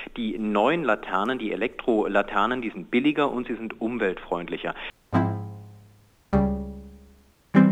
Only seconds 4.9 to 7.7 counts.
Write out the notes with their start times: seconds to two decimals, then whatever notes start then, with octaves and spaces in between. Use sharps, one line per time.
5.13 G#2 F3 C4 E4
6.33 C#2 C#3 G3
7.54 E3 G3 C4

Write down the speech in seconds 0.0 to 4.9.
die neuen Laternen, die Elektrolaternen, die sind billiger und sie sind umweltfreundlicher.